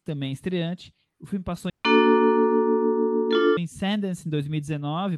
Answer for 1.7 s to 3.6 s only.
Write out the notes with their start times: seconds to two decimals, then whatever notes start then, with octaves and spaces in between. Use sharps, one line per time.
1.85 A#3 D4 F#4 A4
3.31 D4 F4 A4